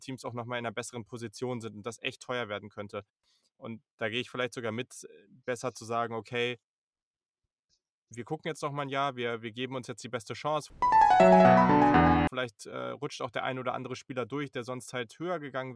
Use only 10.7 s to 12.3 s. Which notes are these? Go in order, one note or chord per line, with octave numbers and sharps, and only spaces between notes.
B5
A5
G#5
F#5
F#3 E5
G#5
E5
B2 F#5
B5
D3 A5
G#5
E2 F#5
G#5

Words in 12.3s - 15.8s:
Vielleicht äh, rutscht auch der ein oder andere Spieler durch, der sonst halt höher gegangen